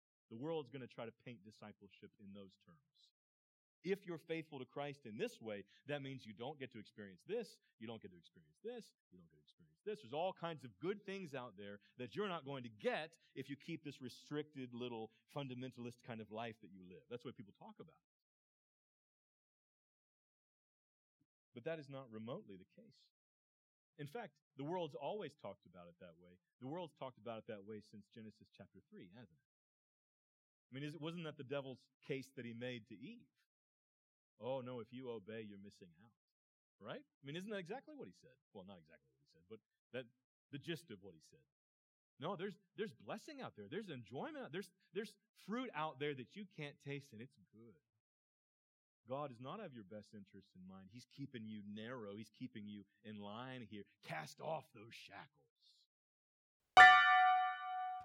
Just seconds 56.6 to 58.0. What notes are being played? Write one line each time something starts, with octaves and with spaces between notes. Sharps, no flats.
F#5 D6 F6 A6 B6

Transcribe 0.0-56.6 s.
The world's going to try to paint discipleship in those terms. If you're faithful to Christ in this way, that means you don't get to experience this, you don't get to experience this, you don't get to experience this. There's all kinds of good things out there that you're not going to get if you keep this restricted little fundamentalist kind of life that you live. That's what people talk about. But that is not remotely the case. In fact, the world's always talked about it that way. The world's talked about it that way since Genesis chapter 3, hasn't it? I mean, wasn't that the devil's case that he made to Eve? Oh, no, if you obey, you're missing out. Right? I mean, isn't that exactly what he said? Well, not exactly what he said, but that the gist of what he said. No, there's there's blessing out there. There's enjoyment. There's there's fruit out there that you can't taste, and it's good. God does not have your best interests in mind. He's keeping you narrow. He's keeping you in line here. Cast off those shackles.